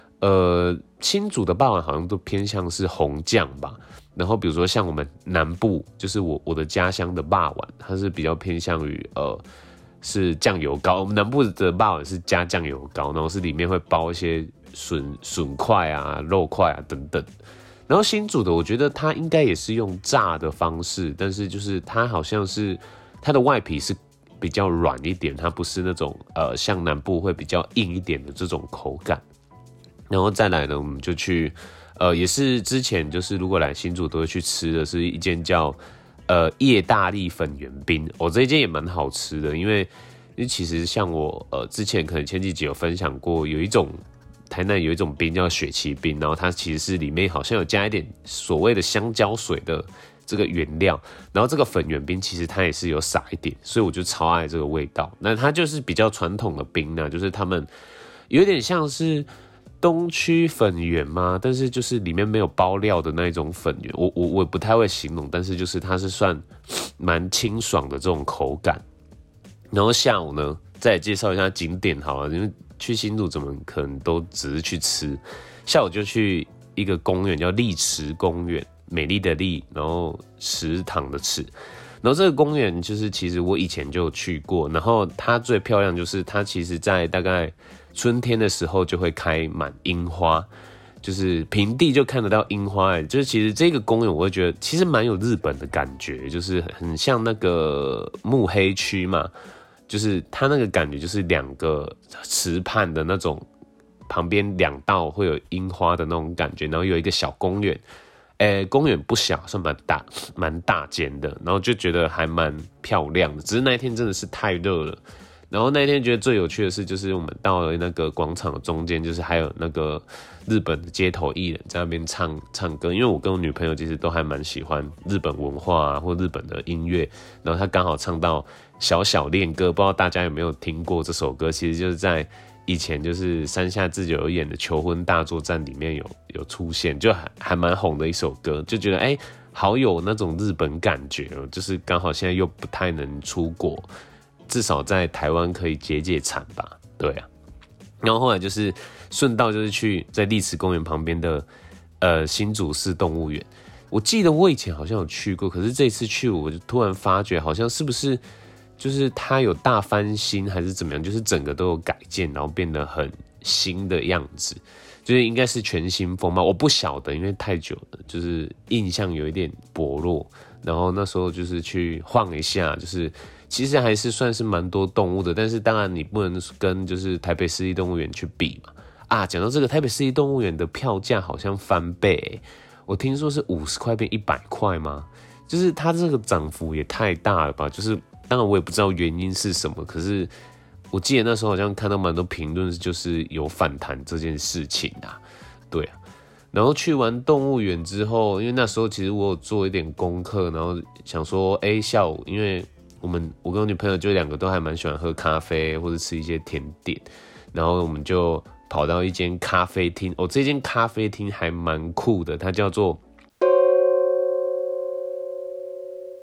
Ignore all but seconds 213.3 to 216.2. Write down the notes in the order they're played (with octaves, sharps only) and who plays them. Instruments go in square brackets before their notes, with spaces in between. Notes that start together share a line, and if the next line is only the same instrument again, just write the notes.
[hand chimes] F#4 C5 C#5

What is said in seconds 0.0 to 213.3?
呃新煮的霸碗好像都偏向是红酱吧。然后比如说像我们南部，就是我我的家乡的霸碗，它是比较偏向于呃是酱油膏。我们南部的霸碗是加酱油膏，然后是里面会包一些笋笋块啊、肉块啊等等。然后新煮的，我觉得它应该也是用炸的方式，但是就是它好像是它的外皮是比较软一点，它不是那种呃像南部会比较硬一点的这种口感。然后再来呢，我们就去。呃，也是之前就是如果来新竹都会去吃的，是一间叫呃叶大利粉圆冰。我这一间也蛮好吃的，因为因为其实像我呃之前可能前几集有分享过，有一种台南有一种冰叫雪奇冰，然后它其实是里面好像有加一点所谓的香蕉水的这个原料，然后这个粉圆冰其实它也是有撒一点，所以我就超爱这个味道。那它就是比较传统的冰呢，就是他们有点像是。东区粉圆吗？但是就是里面没有包料的那一种粉圆，我我我不太会形容，但是就是它是算蛮清爽的这种口感。然后下午呢，再介绍一下景点好了，因为去新竹怎么可能都只是去吃？下午就去一个公园叫丽池公园，美丽的丽，然后池塘的池。然后这个公园就是其实我以前就去过，然后它最漂亮就是它其实在大概春天的时候就会开满樱花。就是平地就看得到樱花，哎，就是其实这个公园我会觉得其实蛮有日本的感觉，就是很像那个目黑区嘛，就是它那个感觉就是两个池畔的那种，旁边两道会有樱花的那种感觉，然后有一个小公园，哎，公园不小，算蛮大，蛮大间的，然后就觉得还蛮漂亮的，只是那一天真的是太热了。然后那一天觉得最有趣的事，就是我们到了那个广场的中间，就是还有那个日本的街头艺人在那边唱唱歌。因为我跟我女朋友其实都还蛮喜欢日本文化啊，或日本的音乐。然后他刚好唱到《小小恋歌》，不知道大家有没有听过这首歌？其实就是在以前就是山下智久演的《求婚大作战》里面有有出现，就还还蛮红的一首歌。就觉得哎，好有那种日本感觉哦。就是刚好现在又不太能出国。至少在台湾可以解解馋吧，对啊。然后后来就是顺道就是去在历史公园旁边的呃新竹市动物园。我记得我以前好像有去过，可是这次去我就突然发觉，好像是不是就是它有大翻新还是怎么样？就是整个都有改建，然后变得很新的样子，就是应该是全新风貌。我不晓得，因为太久了，就是印象有一点薄弱。然后那时候就是去晃一下，就是。其实还是算是蛮多动物的，但是当然你不能跟就是台北市立动物园去比嘛。啊，讲到这个台北市立动物园的票价好像翻倍，我听说是五十块变一百块吗？就是它这个涨幅也太大了吧？就是当然我也不知道原因是什么，可是我记得那时候好像看到蛮多评论，就是有反弹这件事情啊。对啊，然后去完动物园之后，因为那时候其实我有做一点功课，然后想说，哎，下午因为。我们我跟我女朋友就两个都还蛮喜欢喝咖啡或者吃一些甜点，然后我们就跑到一间咖啡厅。哦，这间咖啡厅还蛮酷的，它叫做